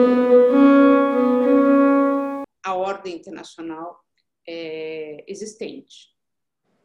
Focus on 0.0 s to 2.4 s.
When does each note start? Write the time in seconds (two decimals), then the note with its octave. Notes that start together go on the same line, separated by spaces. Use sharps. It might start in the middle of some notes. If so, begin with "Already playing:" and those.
Already playing: B3
0.50 C#4
1.12 B3
1.43 C#4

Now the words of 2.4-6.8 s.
a ordem internacional é, existente.